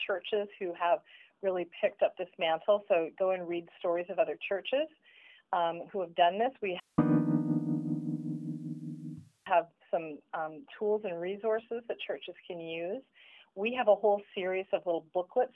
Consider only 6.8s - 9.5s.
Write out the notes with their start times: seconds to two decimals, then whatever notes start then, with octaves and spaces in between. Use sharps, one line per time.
6.98 D#3 F3 A#3 B3 D4 D#4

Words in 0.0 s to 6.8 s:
churches who have really picked up this mantle. So go and read stories of other churches um, who have done this. We